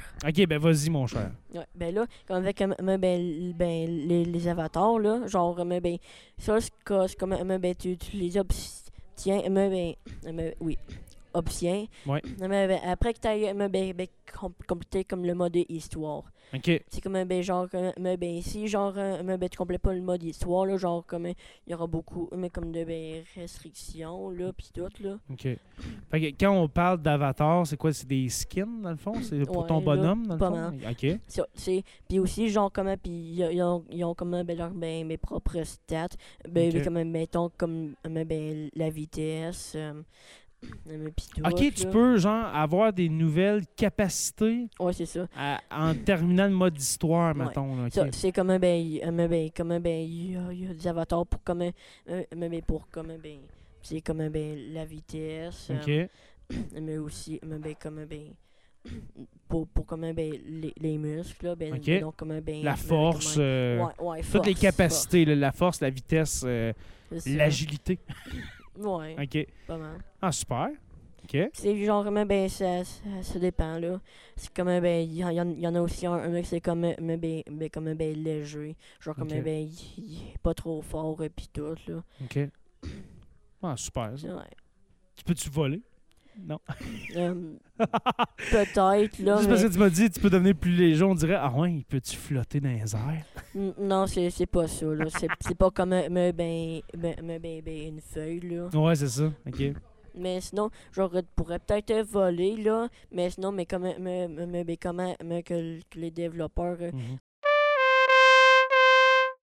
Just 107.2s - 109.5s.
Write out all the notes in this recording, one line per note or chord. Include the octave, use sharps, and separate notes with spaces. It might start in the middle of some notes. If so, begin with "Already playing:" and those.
D5
C5
C5
C5